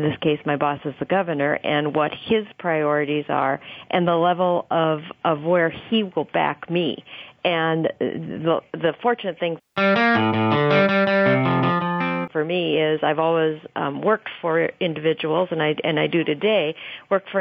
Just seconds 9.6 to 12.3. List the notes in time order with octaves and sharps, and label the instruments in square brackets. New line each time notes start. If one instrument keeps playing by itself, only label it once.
[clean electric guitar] G3
A#3
A2
A2
D3
G3
G3
G3
C3
F3
F3
F3
C4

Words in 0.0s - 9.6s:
this case my boss is the governor, and what his priorities are, and the level of, of where he will back me. And the the fortunate thing